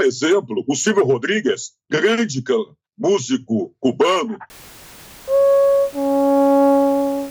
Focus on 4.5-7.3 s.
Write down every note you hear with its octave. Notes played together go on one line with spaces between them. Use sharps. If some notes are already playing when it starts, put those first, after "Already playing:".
C#5
C#4